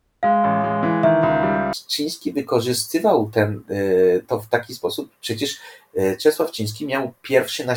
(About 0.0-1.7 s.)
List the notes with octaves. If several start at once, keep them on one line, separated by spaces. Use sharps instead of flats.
G#3 F5
A1
G#3
E3
D#3 E5
C#2
G3